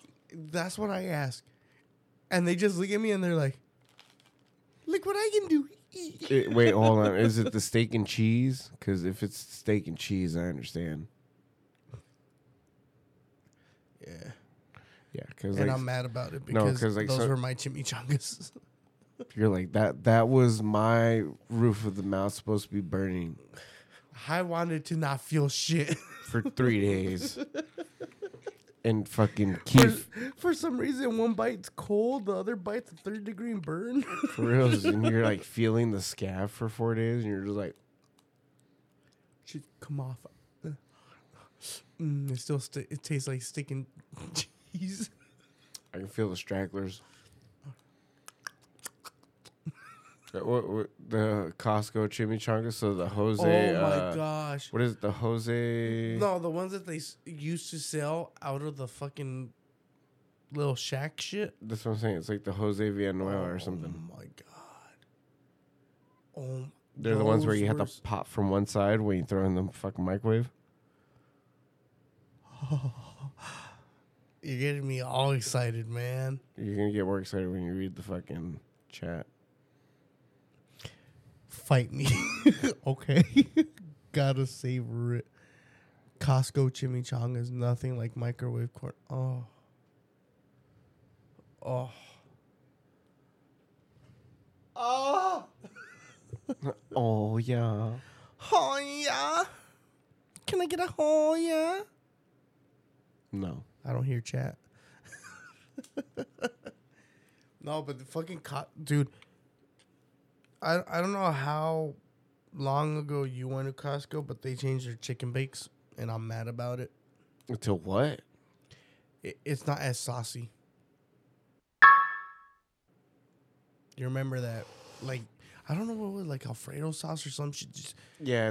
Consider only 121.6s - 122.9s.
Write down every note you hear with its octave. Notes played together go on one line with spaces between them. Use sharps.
C#6 E6 G#6 A6